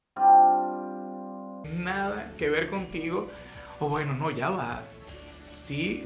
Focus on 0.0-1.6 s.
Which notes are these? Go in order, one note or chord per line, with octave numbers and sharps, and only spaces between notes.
G3 C4 D4 F4